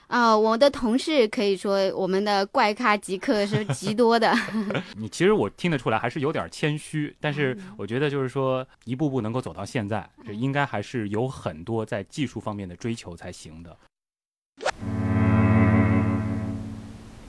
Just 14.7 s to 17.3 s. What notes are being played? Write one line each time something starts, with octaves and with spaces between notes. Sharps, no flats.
F#2 A2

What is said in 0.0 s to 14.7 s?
啊，我的同事可以说我们的怪咖极客是极多的。你其实我听得出来还是有点谦虚，但是我觉得就是说一步步能够走到现在，这应该还是有很多在技术方面的追求才行的。